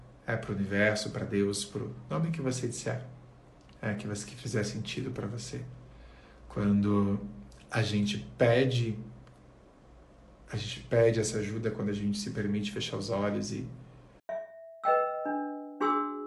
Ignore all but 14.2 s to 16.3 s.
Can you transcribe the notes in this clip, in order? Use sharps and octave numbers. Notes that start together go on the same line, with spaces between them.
E5
B4 D#5 G5 E6
D4
D4 F#4 G#4 C6 D#6 E6